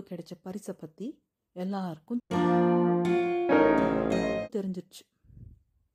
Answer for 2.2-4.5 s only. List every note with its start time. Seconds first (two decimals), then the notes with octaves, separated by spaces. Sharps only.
2.31 F3 A#3 D4 D5
3.05 F4 C#5 F#5
3.49 A1 C#4 D#4 A#4
3.78 C#3 C4
4.10 C5 D#5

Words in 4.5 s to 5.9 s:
தெரிஞ்சிருச்சு.